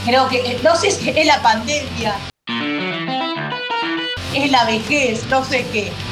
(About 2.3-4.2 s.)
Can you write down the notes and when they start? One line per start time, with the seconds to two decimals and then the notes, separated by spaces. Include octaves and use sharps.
2.49 A#2
2.60 D3
2.80 F#3
2.92 E3
3.08 C4
3.21 E4
3.37 D2
3.52 B4
3.71 A#4
3.82 E3
3.98 B4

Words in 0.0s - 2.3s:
Creo que, eh, no sé si es la pandemia,